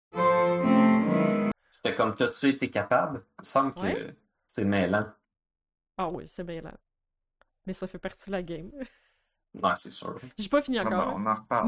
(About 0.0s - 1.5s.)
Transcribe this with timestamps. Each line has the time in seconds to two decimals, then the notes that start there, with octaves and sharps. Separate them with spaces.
0.13 F3 A4 C5
0.61 C3 A3 C4 C#4
1.03 D#3 F#3 G#3 B3 E4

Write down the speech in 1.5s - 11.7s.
J'étais comme, t'as-tu été capable? Il me semble que c'est mêlant. Ah oui, c'est là. Mais ça fait partie de la game. Ouais, c'est sûr. J'ai pas fini encore. ben, on en reparle.